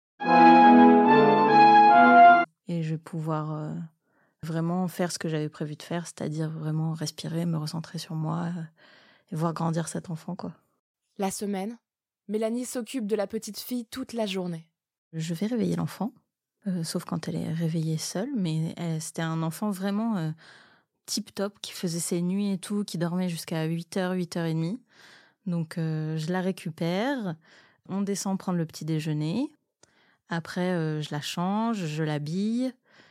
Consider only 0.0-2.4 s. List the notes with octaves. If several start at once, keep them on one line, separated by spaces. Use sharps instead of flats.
F3 B3 E4 G#5
G#3 B3 E4
D3 G#3 B3 D4 F4 A5
A3 E4 G#5
E3 B3 F4 F5